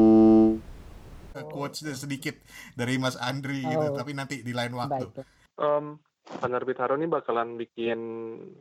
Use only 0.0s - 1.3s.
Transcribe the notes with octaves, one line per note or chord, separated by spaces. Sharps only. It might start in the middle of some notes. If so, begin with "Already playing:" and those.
Already playing: A2